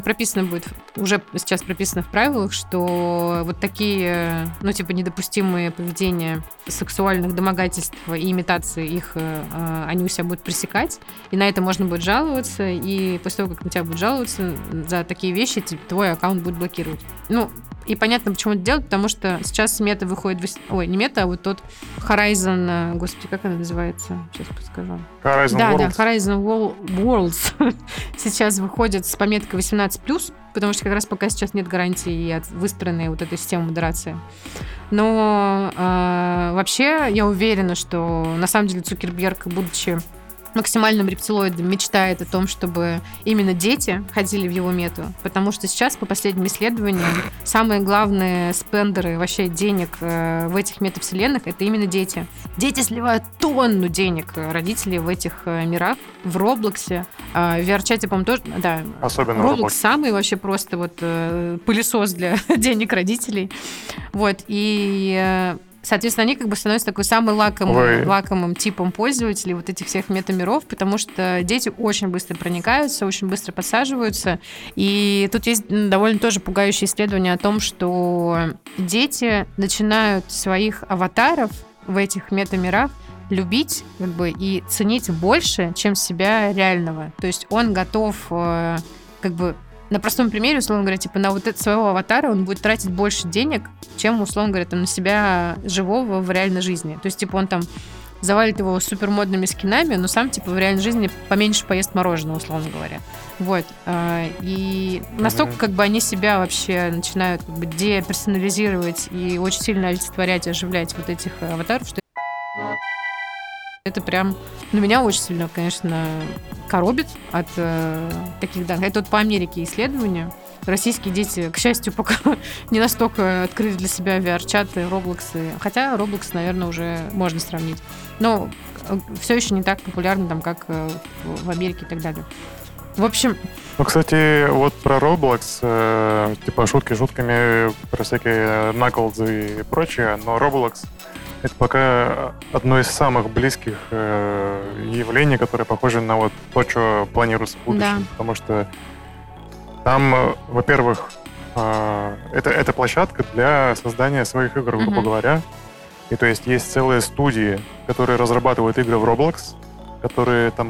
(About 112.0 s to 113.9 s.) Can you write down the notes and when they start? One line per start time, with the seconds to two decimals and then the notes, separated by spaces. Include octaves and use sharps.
112.17 F5 G#5 B5
112.57 A2 C#3 G#3
112.81 G5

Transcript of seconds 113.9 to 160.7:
это прям, ну, меня очень сильно, конечно, коробит от э, таких данных. Это вот по Америке исследования российские дети, к счастью, пока не настолько открыли для себя VR-чаты, Roblox. Хотя Roblox, наверное, уже можно сравнить. Но э, все еще не так популярно, там, как э, в Америке и так далее. В общем... Ну, кстати, вот про Roblox, э, типа шутки шутками про всякие Knuckles и прочее, но Roblox это пока одно из самых близких э, явлений, которое похоже на вот то, что планируется в будущем. Да. Потому что там, э, во-первых, э, это, это площадка для создания своих игр, грубо mm-hmm. говоря. И то есть есть целые студии, которые разрабатывают игры в Roblox, которые там